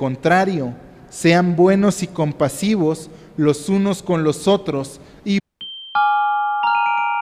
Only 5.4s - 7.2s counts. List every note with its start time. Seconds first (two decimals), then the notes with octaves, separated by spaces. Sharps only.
5.61 G7
5.95 G#5 D6 F6
6.63 A#5 F6 F7
6.75 D#7
6.86 D7
6.98 D7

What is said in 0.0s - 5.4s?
contrario, sean buenos y compasivos los unos con los otros y